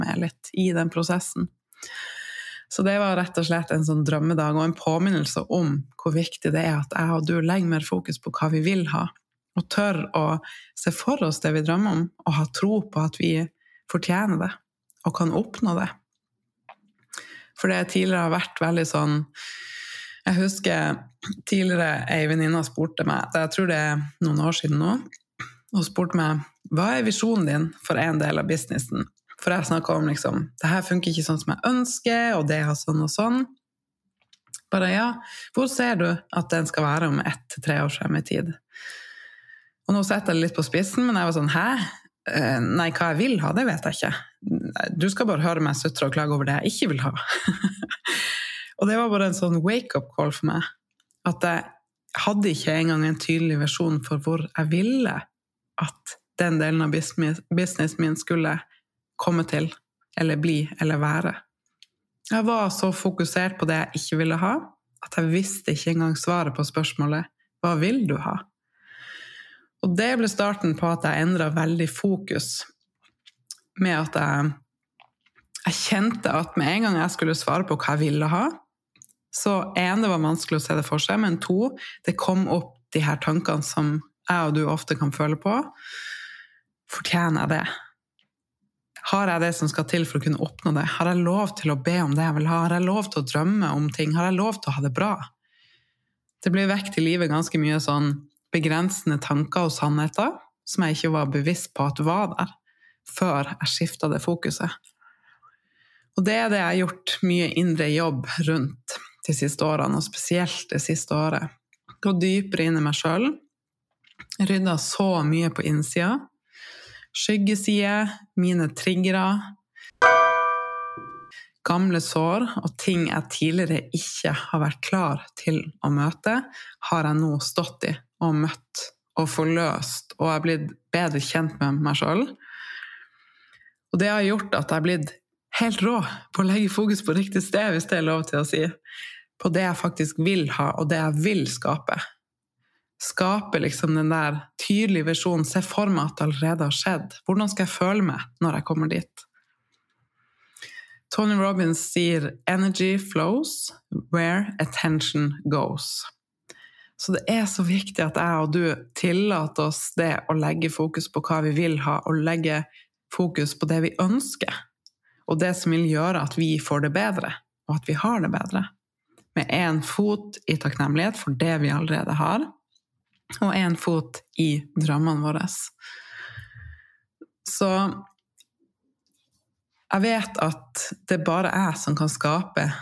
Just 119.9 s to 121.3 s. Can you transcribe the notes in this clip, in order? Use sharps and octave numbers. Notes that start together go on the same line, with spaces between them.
B4 E5 F#5 D6 G6